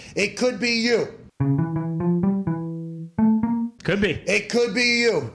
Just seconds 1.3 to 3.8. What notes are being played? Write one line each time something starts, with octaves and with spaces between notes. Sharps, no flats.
C#3
E3
E3
F3
G3
E3
A3
A#3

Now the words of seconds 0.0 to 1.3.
It could be you.